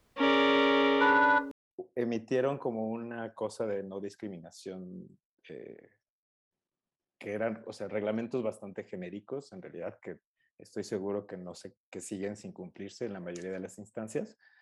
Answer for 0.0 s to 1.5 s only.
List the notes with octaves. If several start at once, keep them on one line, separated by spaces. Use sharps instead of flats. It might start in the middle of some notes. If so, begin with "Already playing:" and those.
C#4 G#4 A#4 D5
D4 B4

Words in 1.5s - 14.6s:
emitieron como una cosa de no discriminación, eh, que eran, o sea, reglamentos bastante genéricos, en realidad, que estoy seguro que no sé, que siguen sin cumplirse en la mayoría de las instancias.